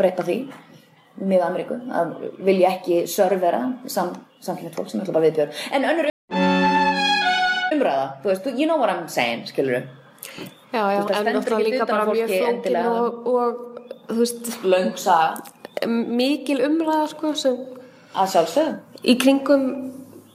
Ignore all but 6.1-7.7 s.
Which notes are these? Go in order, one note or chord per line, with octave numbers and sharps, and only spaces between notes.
F#3 C#4 A5
G#5
F#5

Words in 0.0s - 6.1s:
breyta því með Ameríku að vilja ekki servera sam, samkynnet fólk sem ætla bara viðbjör en önnur